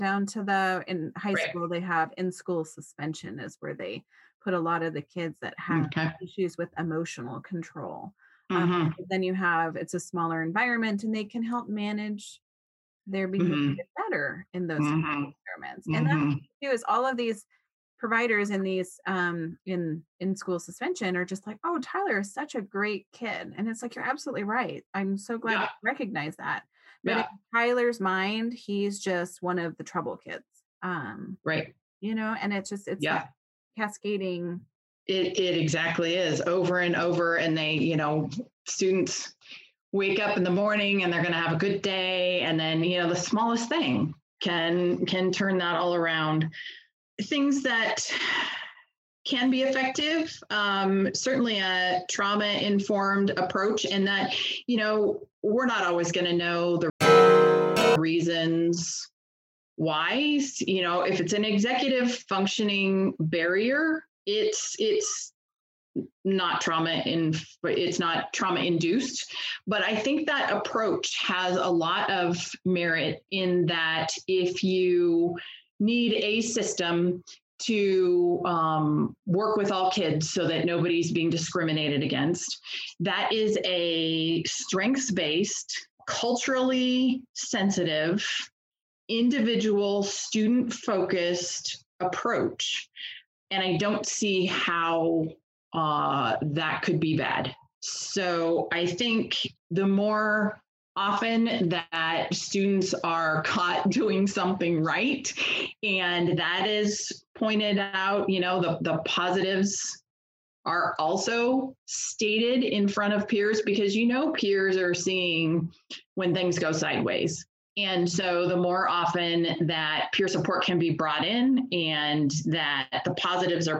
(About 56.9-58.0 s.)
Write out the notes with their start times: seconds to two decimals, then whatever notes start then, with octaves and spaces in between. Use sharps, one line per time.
57.01 D#3 F#3 C4 F4 G#4 B4
57.76 A3 B3 A#4 D#5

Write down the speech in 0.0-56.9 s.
down to the in high right. school they have in school suspension is where they put a lot of the kids that have okay. issues with emotional control. Um, mm-hmm. Um, then you have it's a smaller environment and they can help manage their behavior mm-hmm. better in those mm-hmm. environments. And mm-hmm. that too is all of these providers in these um in in school suspension are just like oh tyler is such a great kid and it's like you're absolutely right i'm so glad yeah. you recognize that but yeah. in tyler's mind he's just one of the trouble kids um right you know and it's just it's yeah cascading It, it exactly is over and over. And they, you know, students wake up in the morning and they're going to have a good day. And then, you know, the smallest thing can, can turn that all around. Things that can be effective. Um, certainly a trauma informed approach, and that, you know, we're not always going to know the